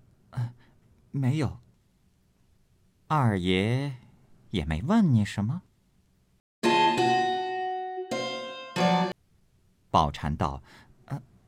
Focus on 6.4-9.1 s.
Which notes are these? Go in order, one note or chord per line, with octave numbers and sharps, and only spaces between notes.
D#2 F4 G#4 D#5 A5
F#4
C5 F5
F3 F#3 D5